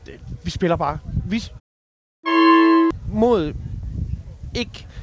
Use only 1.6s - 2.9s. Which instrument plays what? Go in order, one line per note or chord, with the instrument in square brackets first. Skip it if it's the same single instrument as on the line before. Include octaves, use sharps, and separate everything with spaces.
[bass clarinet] E4 [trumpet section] A4 C#5 C6